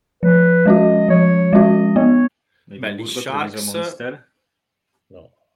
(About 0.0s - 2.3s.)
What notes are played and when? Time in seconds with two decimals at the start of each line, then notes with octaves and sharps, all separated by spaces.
0.23 F3 B4
0.66 G#3 C#4 F#4 D#5
1.09 F3 C#5
1.53 G#3 C#4 F#4 D#5
1.96 B3 C#5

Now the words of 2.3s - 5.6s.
Beh, gli Sharks... No.